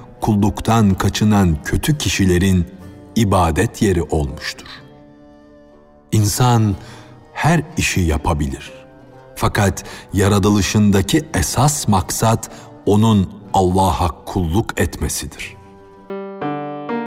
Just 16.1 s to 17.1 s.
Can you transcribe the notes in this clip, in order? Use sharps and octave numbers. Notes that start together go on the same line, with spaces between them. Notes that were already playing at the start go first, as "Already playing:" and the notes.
Already playing: G3
D3
A#3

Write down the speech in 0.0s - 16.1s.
kulluktan kaçınan kötü kişilerin ibadet yeri olmuştur. İnsan her işi yapabilir. Fakat yaratılışındaki esas maksat onun Allah'a kulluk etmesidir.